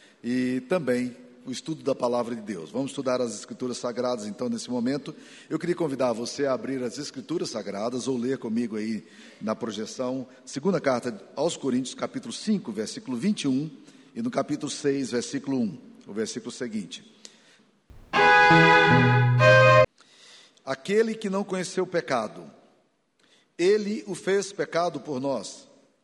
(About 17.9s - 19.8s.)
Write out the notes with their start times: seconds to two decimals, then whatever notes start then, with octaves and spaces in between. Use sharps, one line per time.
18.14 G#4 B4
18.50 E3
18.91 B2
19.40 C5 D#5